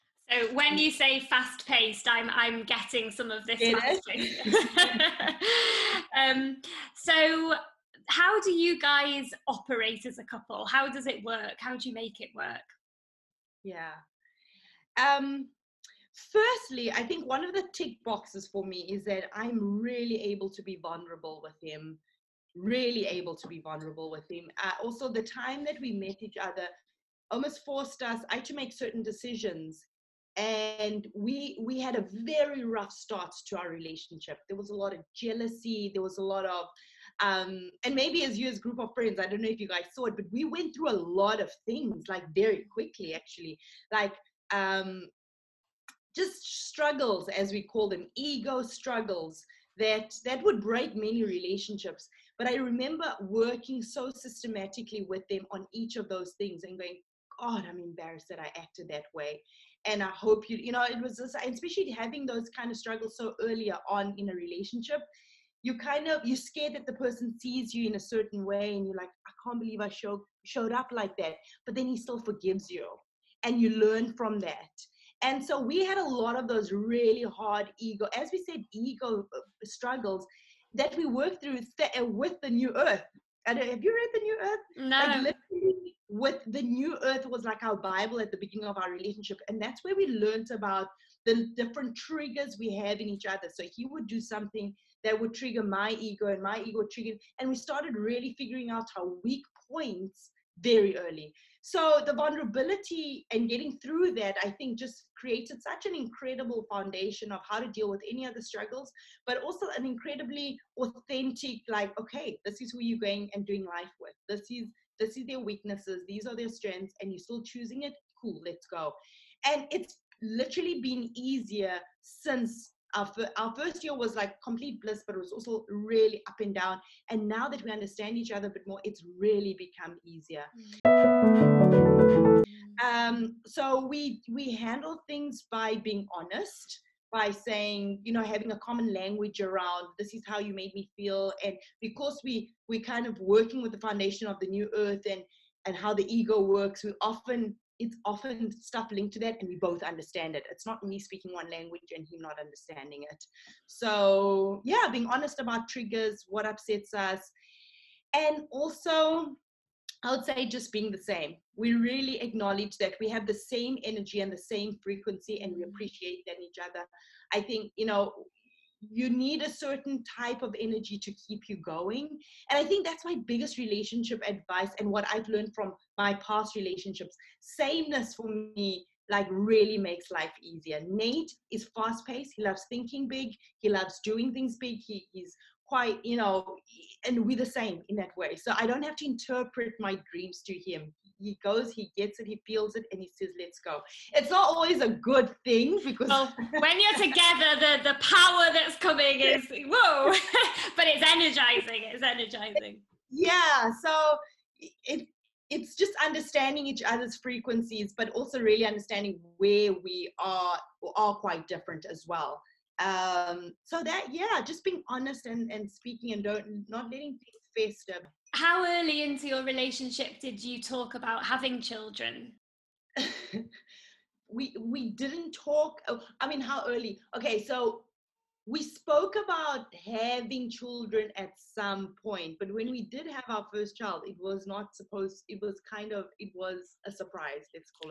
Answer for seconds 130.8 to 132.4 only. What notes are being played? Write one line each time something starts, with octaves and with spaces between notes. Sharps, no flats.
B3 E5
B3
A3
D3
F#3 D5
B4
E2
A4
A3 B4
E3
A4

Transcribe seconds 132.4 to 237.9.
Mm. Um, so we we handle things by being honest, by saying, you know, having a common language around this is how you made me feel. And because we we're kind of working with the foundation of the new earth and and how the ego works, we often it's often stuff linked to that and we both understand it. It's not me speaking one language and him not understanding it. So yeah being honest about triggers what upsets us and also i would say just being the same. We really acknowledge that we have the same energy and the same frequency and we appreciate that in each other. I think you know you need a certain type of energy to keep you going. And I think that's my biggest relationship advice and what I've learned from my past relationships. Sameness for me like really makes life easier. Nate is fast paced. He loves thinking big. He loves doing things big. He, he's quite, you know, and we're the same in that way. So I don't have to interpret my dreams to him. He goes, he gets it, he feels it, and he says, let's go. It's not always a good thing because. Well, when you're together, the, the power that's coming is, whoa, but it's energizing. It's energizing. Yeah. So it, it's just understanding each other's frequencies, but also really understanding where we are are quite different as well um so that yeah just being honest and and speaking and don't not letting things fester. How early into your relationship did you talk about having children? We we didn't talk oh, i mean how early? Okay so we spoke about having children at some point but when we did have our first child it was not supposed it was kind of it was a surprise let's call